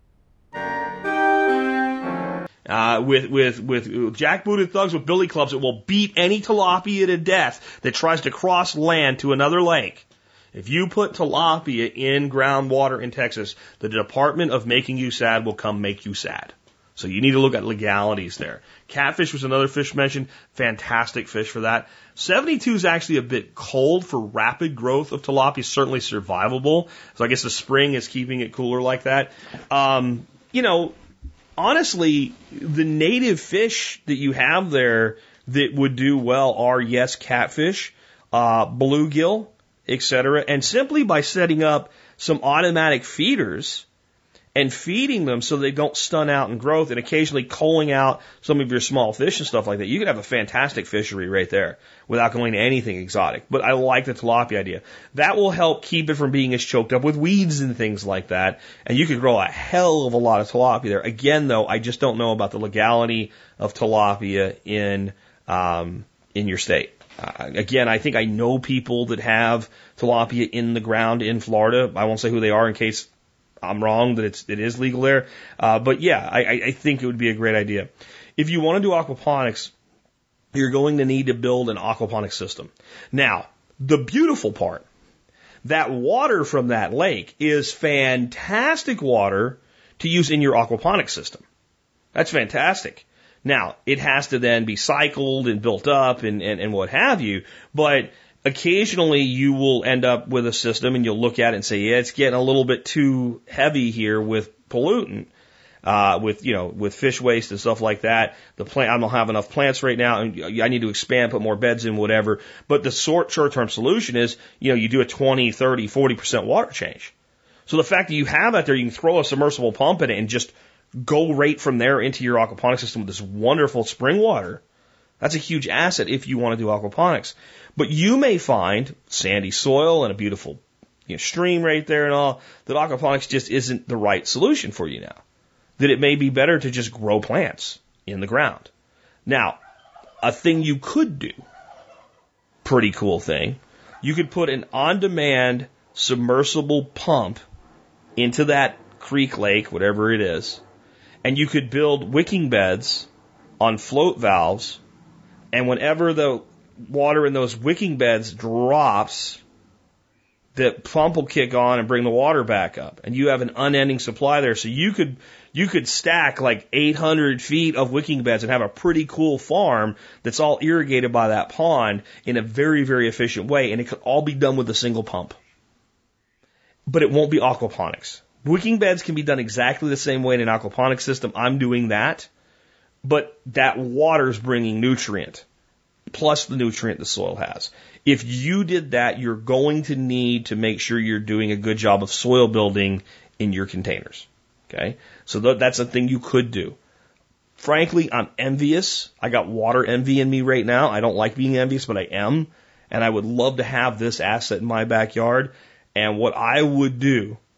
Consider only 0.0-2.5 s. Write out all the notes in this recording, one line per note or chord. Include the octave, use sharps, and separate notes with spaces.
F#2 D3 A#3 D4 G5 A#5
D#4 G4 G5
C4
D3 D#3 F3 F#3 A3 C#4